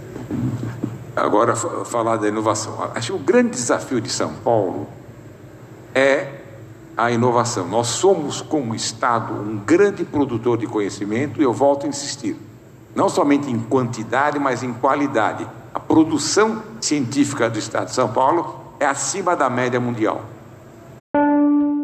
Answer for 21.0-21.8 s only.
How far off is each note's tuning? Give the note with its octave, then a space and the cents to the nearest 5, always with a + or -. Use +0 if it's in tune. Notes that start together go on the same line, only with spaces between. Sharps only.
D4 -15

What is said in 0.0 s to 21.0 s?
Agora, falar da inovação. Acho que o grande desafio de São Paulo é a inovação. Nós somos, como Estado, um grande produtor de conhecimento, e eu volto a insistir, não somente em quantidade, mas em qualidade. A produção científica do Estado de São Paulo é acima da média mundial.